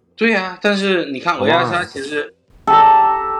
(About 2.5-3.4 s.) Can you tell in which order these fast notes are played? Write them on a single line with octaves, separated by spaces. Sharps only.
A4 G4 A#5